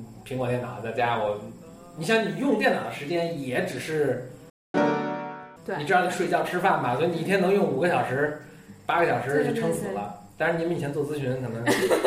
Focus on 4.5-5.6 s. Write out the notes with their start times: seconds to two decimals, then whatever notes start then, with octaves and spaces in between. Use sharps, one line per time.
4.74 D3 F#3 A3 B3 D4 A#4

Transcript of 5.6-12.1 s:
你知道你睡觉吃饭吧，所以你一天能用五个小时、八个小时就撑死了。但是你们以前做咨询可能